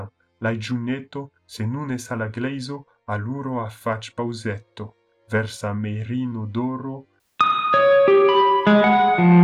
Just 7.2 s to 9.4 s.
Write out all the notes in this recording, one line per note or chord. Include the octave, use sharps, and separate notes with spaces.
D#6
C#5
G4
B5
G#3
F#5
F3